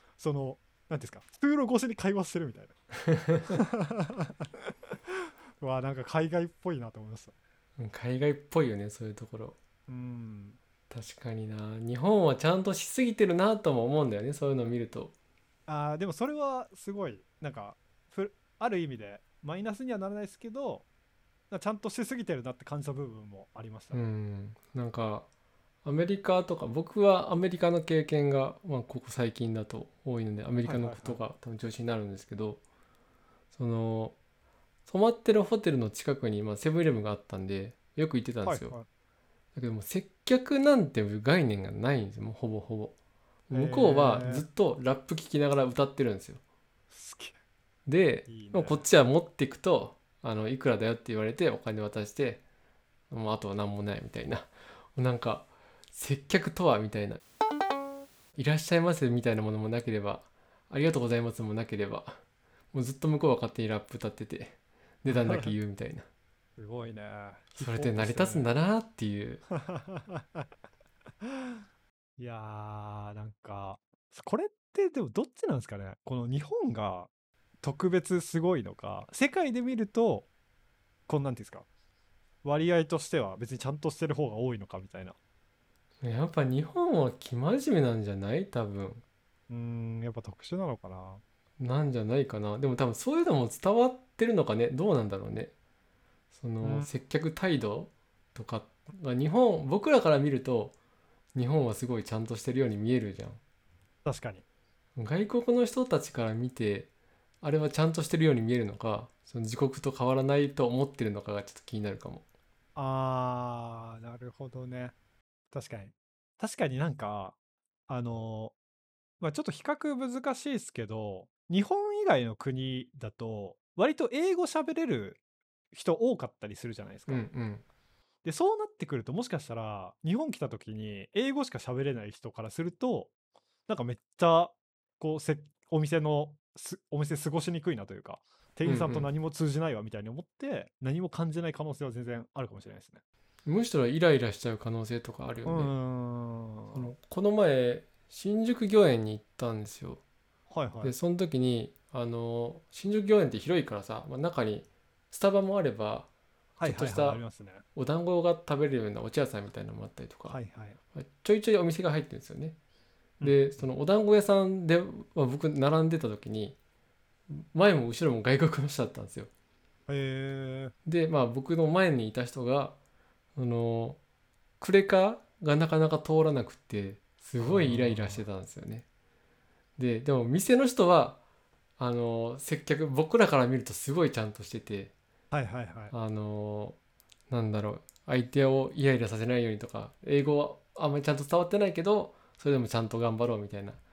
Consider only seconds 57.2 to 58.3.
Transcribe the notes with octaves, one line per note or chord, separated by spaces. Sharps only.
A4
D4
G4
C#4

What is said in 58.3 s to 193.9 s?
いらっしゃいませみたいなものもなければありがとうございますもなければもうずっと向こうは勝手にラップ歌ってて値段だけ言うみたいな。すごいねそれで成り立つんだなっていう。いやーなんかこれってでもどっちなんですかね。この日本が特別すごいのか世界で見るとこんなんていうんですか割合としては別にちゃんとしてる方が多いのかみたいな。やっぱ日本は生真面目なんじゃない？多分。うーんやっぱ特殊なのかな。なんじゃないかな。でも多分そういうのも伝わってるのかね？どうなんだろうね。その、うん。接客態度とか。まあ日本僕らから見ると日本はすごいちゃんとしてるように見えるじゃん。確かに。外国の人たちから見てあれはちゃんとしてるように見えるのかその自国と変わらないと思ってるのかがちょっと気になるかも。あーなるほどね。確かに。確かになんかあのまあちょっと比較難しいですけど日本以外の国だと割と英語喋れる人多かったりするじゃないですか。うんうん。でそうなってくるともしかしたら日本来た時に英語しか喋れない人からするとなんかめっちゃこうせお店のすお店過ごしにくいなというか店員さんとうんうん何も通じないわみたいに思って、何も感じない可能性は全然あるかもしれないですね。むしろイライラしちゃう可能性とかあるよね、のこの前新宿御苑に行ったんですよはいはいでその時にあの新宿御苑って広いからさ、まあ、中にスタバもあればちょっとした。お団子が食べれるようなお茶屋さんみたいなのもあったりとか、はいはい。まあちょいちょいお店が入ってるんですよね。でそのお団子屋さんで、まあ、僕並んでた時に前も後ろも外国の人だったんですよ。へえでまあ僕の前にいた人があのクレカがなかなか通らなくてすごいイライラしてたんですよね。ででも店の人はあの接客僕らから見るとすごいちゃんとしててはいはいはい。あのなんだろう相手をイライラさせないようにとか英語はあんまりちゃんと伝わってないけどそれでもちゃんと頑張ろうみたいな